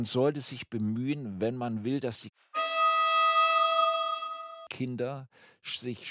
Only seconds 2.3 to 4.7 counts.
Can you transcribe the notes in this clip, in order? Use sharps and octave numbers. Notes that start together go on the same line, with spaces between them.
E5 D#6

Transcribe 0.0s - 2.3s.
sollte sich bemühen, wenn man will, dass die